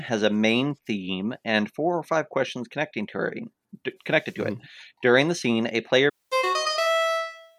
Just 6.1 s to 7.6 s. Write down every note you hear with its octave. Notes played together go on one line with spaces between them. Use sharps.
C5
F#4
D#5
D#5
E5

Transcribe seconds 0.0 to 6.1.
has a main theme and four or five questions connecting to it. D- Connected to it. During the scene, a player